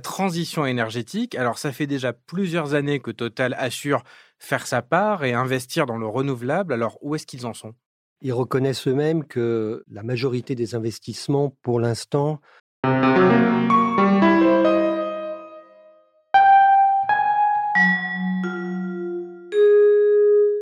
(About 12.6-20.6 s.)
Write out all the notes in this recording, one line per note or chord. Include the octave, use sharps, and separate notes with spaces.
C3
C3
F#3
A#3
C#6
G3
E4
C5
D#5
G5
G#5
F#3
F4
G#4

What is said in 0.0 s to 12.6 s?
transition énergétique. Alors ça fait déjà plusieurs années que Total assure faire sa part et investir dans le renouvelable. Alors où est-ce qu'ils en sont? Ils reconnaissent eux-mêmes que la majorité des investissements, pour l'instant,